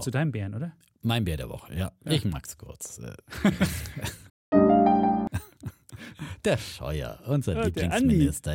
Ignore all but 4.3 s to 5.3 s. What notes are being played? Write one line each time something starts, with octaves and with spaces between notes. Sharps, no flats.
A1 A2 G3 D4 D#5
F5
G5
G5